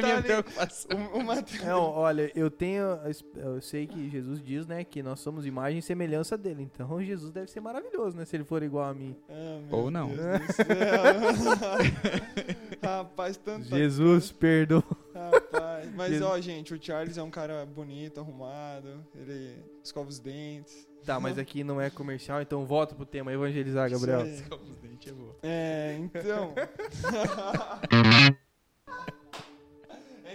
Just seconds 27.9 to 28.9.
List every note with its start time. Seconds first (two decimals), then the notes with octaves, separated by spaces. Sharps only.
27.92 A#2
28.04 A2
28.11 A#2
28.18 C#3